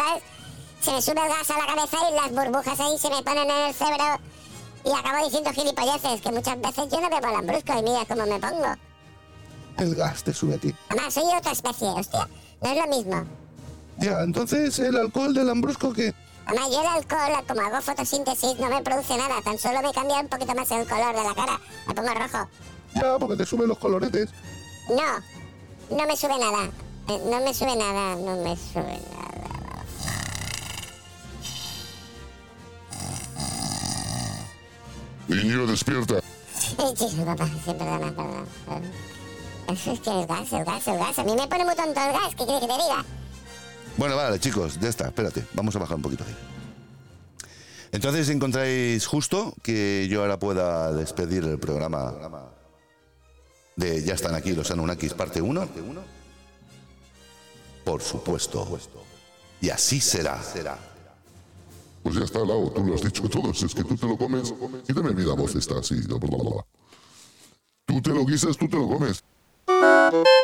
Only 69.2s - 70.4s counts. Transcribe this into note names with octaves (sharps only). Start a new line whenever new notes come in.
F#4 D6
C#4 E4 F#5
E3
C5 A5